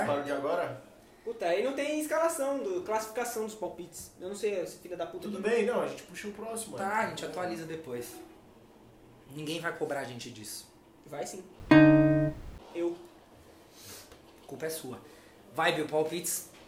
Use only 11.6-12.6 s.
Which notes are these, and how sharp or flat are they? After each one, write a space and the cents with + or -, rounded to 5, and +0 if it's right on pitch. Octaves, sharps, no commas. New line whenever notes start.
D3 +0 D#4 +0